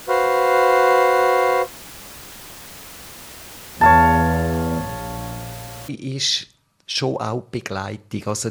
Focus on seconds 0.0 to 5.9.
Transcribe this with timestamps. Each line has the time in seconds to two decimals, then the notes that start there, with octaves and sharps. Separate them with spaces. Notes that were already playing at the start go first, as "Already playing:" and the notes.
0.08 F#4 B4 C5 F5
3.81 E2 C#5 F5 A5
4.83 A#1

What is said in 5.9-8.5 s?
ist schon auch Begleitung, also